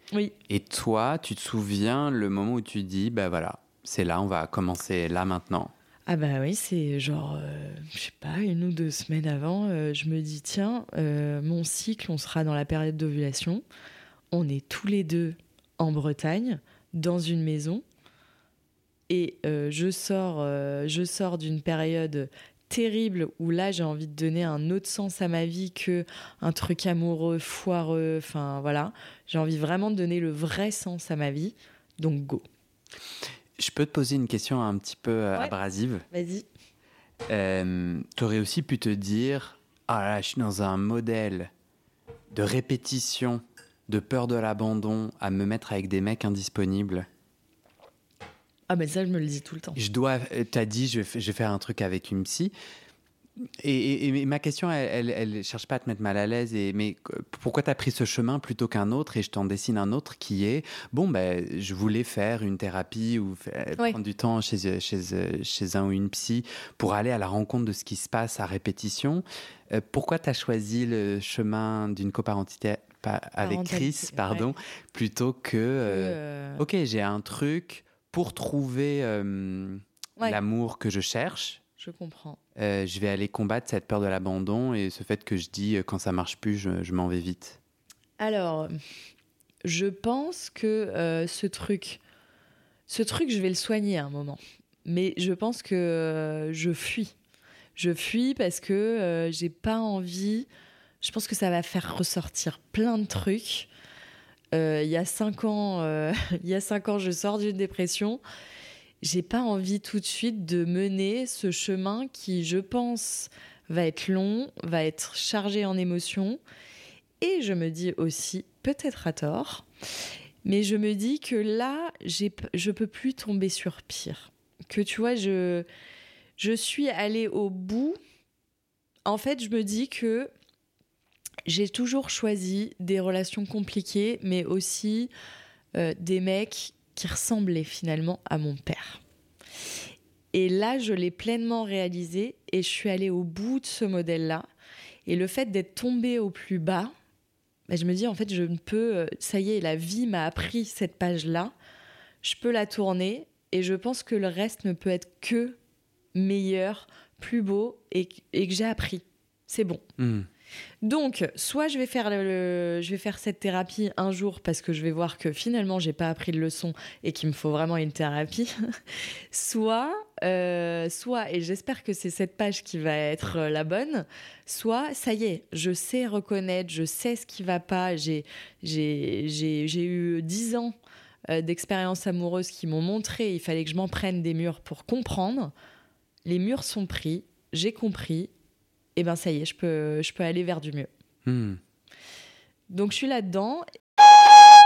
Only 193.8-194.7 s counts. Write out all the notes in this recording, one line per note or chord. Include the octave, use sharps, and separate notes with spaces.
G#5
G#5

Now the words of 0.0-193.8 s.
Oui. Et toi, tu te souviens le moment où tu dis, bah voilà, c'est là, on va commencer là maintenant? Ah bah oui, c'est genre, euh, je sais pas, une ou deux semaines avant, euh, je me dis, tiens, euh, mon cycle, on sera dans la période d'ovulation. On est tous les deux en Bretagne, dans une maison. Et je sors, je sors d'une période terrible où là j'ai envie de donner un autre sens à ma vie que un truc amoureux, foireux, enfin voilà. J'ai envie vraiment de donner le vrai sens à ma vie. Donc go. Je peux te poser une question un petit peu euh, abrasive. Vas-y. Euh, tu aurais aussi pu te dire Ah là, je suis dans un modèle de répétition, de peur de l'abandon, à me mettre avec des mecs indisponibles. Ah, mais ça, je me le dis tout le temps. Je dois. Euh, t'as dit, je vais, je vais faire un truc avec une psy. Et, ma question, elle, elle, cherche pas à te mettre mal à l'aise. Et mais pourquoi tu as pris ce chemin plutôt qu'un autre Et je t'en dessine un autre qui est bon. Ben, je voulais faire une thérapie ou prendre du temps chez, chez, chez un ou une psy pour aller à la rencontre de ce qui se passe à répétition. Euh, pourquoi tu as choisi le chemin d'une coparentité avec Chris, pardon, plutôt que euh, euh, ok, j'ai un truc pour trouver l'amour que je cherche je comprends. Euh, je vais aller combattre cette peur de l'abandon et ce fait que je dis euh, quand ça marche plus, je, m'en vais vite. Alors, je pense que euh, ce truc, ce truc, je vais le soigner à un moment. Mais je pense que je fuis. Je fuis parce que j'ai pas envie. Je pense que ça va faire ressortir plein de trucs. Il y a cinq ans, il y a cinq ans, je sors d'une dépression j'ai pas envie tout de suite de mener ce chemin qui, je pense, va être long, va être chargé en émotions. Et je me dis aussi, peut-être à tort, mais je me dis que là, je peux plus tomber sur pire. Que tu vois, je, suis allée au bout. En fait, je me dis que j'ai toujours choisi des relations compliquées, mais aussi euh, des mecs qui ressemblait finalement à mon père. Et là, je l'ai pleinement réalisé et je suis allée au bout de ce modèle-là. Et le fait d'être tombée au plus bas, bah, je me dis en fait, je ne peux. Euh, ça y est, la vie m'a appris cette page-là. Je peux la tourner et je pense que le reste ne peut être que meilleur, plus beau et, que j'ai appris. C'est bon. Hmm. Donc, soit je vais faire le, je vais faire cette thérapie un jour parce que je vais voir que finalement j'ai pas appris de leçon et qu'il me faut vraiment une thérapie. soit, euh, soit et j'espère que c'est cette page qui va être euh, la bonne. Soit, ça y est, je sais reconnaître, je sais ce qui va pas. J'ai, eu dix ans euh, d'expérience amoureuse qui m'ont montré il fallait que je m'en prenne des murs pour comprendre. Les murs sont pris, j'ai compris, et ben ça y est, je peux, je peux aller vers du mieux. Hmm. Donc je suis là-dedans.